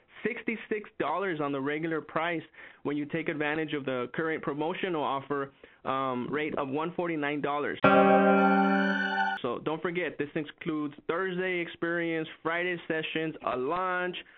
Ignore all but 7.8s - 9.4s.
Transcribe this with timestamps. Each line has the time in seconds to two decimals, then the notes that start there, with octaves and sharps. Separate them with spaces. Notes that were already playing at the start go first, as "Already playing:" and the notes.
7.84 G3 C#4 C5 D#5 G5
8.38 G5 A5 F#6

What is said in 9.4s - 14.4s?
So don't forget, this includes Thursday experience, Friday sessions, a lunch,